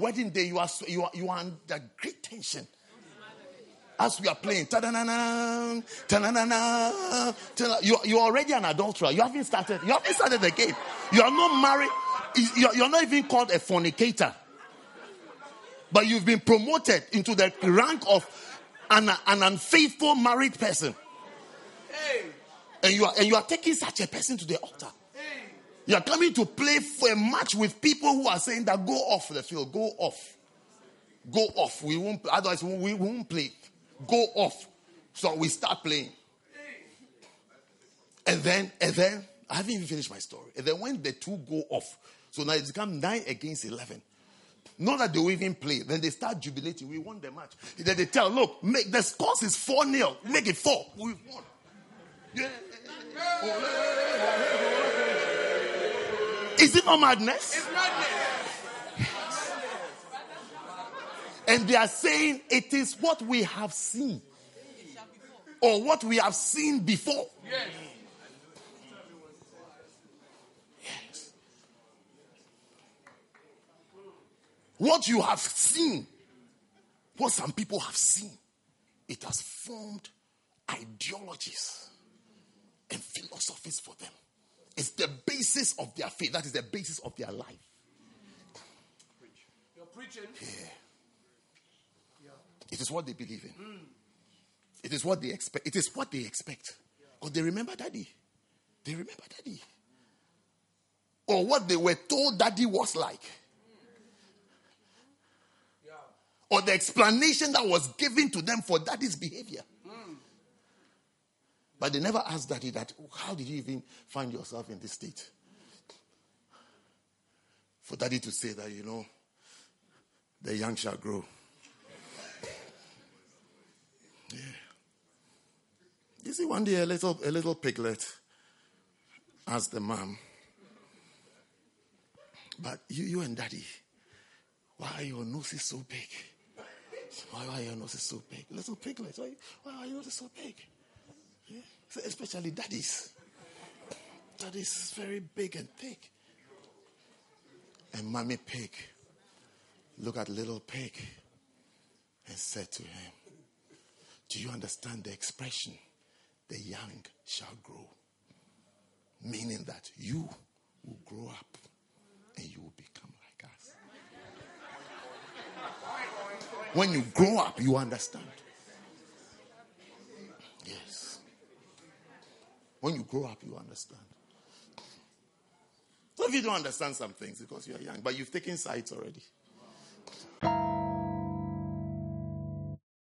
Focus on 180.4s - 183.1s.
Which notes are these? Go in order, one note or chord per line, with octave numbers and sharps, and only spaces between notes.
D2 G2 E4 F5 A#5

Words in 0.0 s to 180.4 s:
wedding day, you are, you are, you are under great tension. As we are playing, ta-da-na-na, ta-na-na-na, you, you're already an adulterer. You haven't started, you haven't started the game. You are not married. You're, you're not even called a fornicator. But you've been promoted into the rank of an, an unfaithful married person. And you are, and you are taking such a person to the altar. You are coming to play for a match with people who are saying that go off the field, go off. Go off. We won't, otherwise, we won't play. Go off. So we start playing. And then, and then, I haven't even finished my story. And then when the two go off, so now it's become nine against 11. Not that they will even play. Then they start jubilating. We won the match. Then they tell, look, make the scores is 4 0. Make it 4. We won. Yeah. Is it not madness? It's madness. And they are saying it is what we have seen. Or what we have seen before. Yes. Yes. What you have seen, what some people have seen, it has formed ideologies and philosophies for them. It's the basis of their faith. That is the basis of their life. You're preaching. Yeah. It is what they believe in. Mm. It is what they expect. It is what they expect. Because they remember daddy. They remember daddy. Or what they were told daddy was like. Yeah. Or the explanation that was given to them for daddy's behavior. Mm. But they never asked daddy that, how did you even find yourself in this state? For daddy to say that, you know, the young shall grow. Yeah. You see, one day a little, a little piglet asked the mom, but you, you and daddy, why are your noses so big? Why are your noses so big? Little piglet, why, why are your noses so big? Yeah. So especially daddies. Daddy's is very big and thick. And mommy pig looked at little pig and said to him, Do you understand the expression? The young shall grow. Meaning that you will grow up and you will become like us. When you grow up, you understand. Yes. When you grow up, you understand. Some of you don't understand some things because you are young, but you've taken sides already.